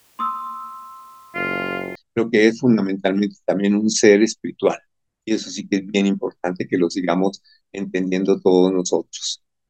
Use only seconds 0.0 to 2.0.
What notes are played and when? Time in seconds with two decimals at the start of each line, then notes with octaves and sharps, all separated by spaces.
0.19 C6 D#6 E6
1.35 F#1 F4